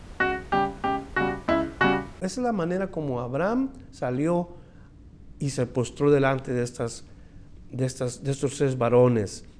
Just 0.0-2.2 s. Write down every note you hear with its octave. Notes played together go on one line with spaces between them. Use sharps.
C#2 F#4
C#3 G3 G4
C#2 G4
C#3 G3 F#4
C#2 E4
C#3 G3 F#4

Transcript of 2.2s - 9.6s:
Esa es la manera como Abraham salió y se postró delante de, estas, de, estas, de estos tres varones.